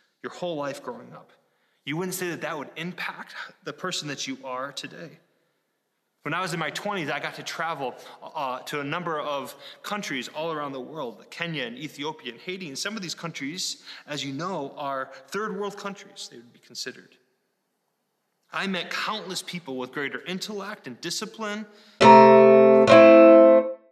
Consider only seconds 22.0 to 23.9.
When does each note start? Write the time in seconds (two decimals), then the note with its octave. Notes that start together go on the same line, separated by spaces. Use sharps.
22.01 C3 A3 A#4 A#5
22.87 A3 C4 E4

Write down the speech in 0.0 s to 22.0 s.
your whole life growing up? You wouldn't say that that would impact the person that you are today. When I was in my 20s, I got to travel uh, to a number of countries all around the world Kenya and Ethiopia and Haiti. And some of these countries, as you know, are third world countries, they would be considered. I met countless people with greater intellect and discipline